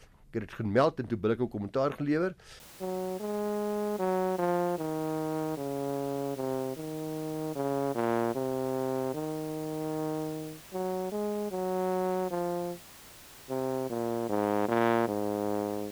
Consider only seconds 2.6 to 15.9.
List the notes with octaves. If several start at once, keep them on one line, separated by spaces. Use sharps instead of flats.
F#3
G#3
F#3
F3
D#3
C#3
C3
D#3
C#3
A#2
C3
D#3
F#3
G#3
F#3
F3
C3
A#2
G#2
A#2
G#2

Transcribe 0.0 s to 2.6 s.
Ek het dit gemeld en toe billike kommentaar gelewer